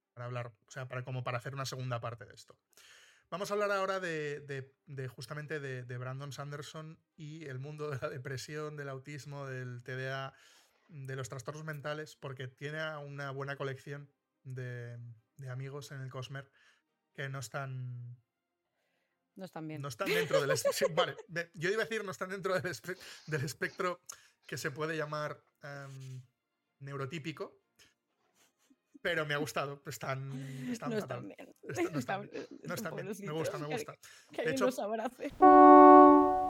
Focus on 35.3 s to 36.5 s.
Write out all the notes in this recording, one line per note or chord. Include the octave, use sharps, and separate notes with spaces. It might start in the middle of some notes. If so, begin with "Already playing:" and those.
D4 F#4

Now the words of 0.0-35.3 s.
hablar, o sea, como para hacer una segunda parte de esto. Vamos a hablar ahora de, de- de justamente de, de Brandon Sanderson y el mundo de la depresión, del autismo, del TDA, de los trastornos mentales, porque tiene una buena colección de, de amigos en el Cosmer que no están, No están bien. no están dentro del espectro. Vale, yo iba a decir no están dentro del, espe- del espectro que se puede llamar em, neurotípico, pero me ha gustado. Están, están no fatal. están bien. Está- no están bien. No están bien. Me gusta, me gusta. Que alguien hecho- los abrace.